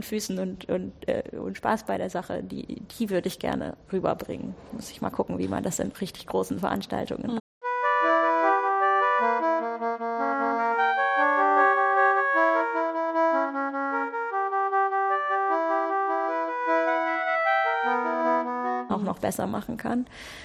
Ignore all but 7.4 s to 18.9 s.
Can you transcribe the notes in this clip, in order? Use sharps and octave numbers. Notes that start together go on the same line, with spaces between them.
B4
D5
E4
B4
G4
G4
D5
B4
A#3
E4
A#3
A#3
A#3
C#4
A#3
A#4
G5
C#5
D4
G4
C#5
G4
C#5
C#5
E4
A#4
E4
E4
E4
C#4
C#4
C#4
A#4
A#4
G4
G4
G4
G4
D5
G4
E4
G4
G4
E4
B4
B4
E4
F#5
E5
E5
G5
A#4
B3
E4
B3
B3
F#4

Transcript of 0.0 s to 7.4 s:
Füßen und, und, äh, und Spaß bei der Sache, die, die würde ich gerne rüberbringen. Muss ich mal gucken, wie man das in richtig großen Veranstaltungen mhm.